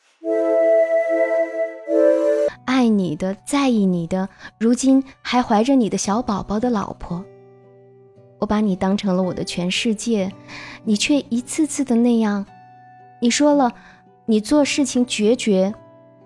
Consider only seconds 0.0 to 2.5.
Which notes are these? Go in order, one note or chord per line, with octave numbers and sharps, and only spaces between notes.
E4 A4 C5 E5
E4 A4 C5
E4 A4 C5 D5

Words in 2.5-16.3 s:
爱你的、在意你的，如今还怀着你的小宝宝的老婆。我把你当成了我的全世界，你却一次次的那样。你说了，你做事情决绝，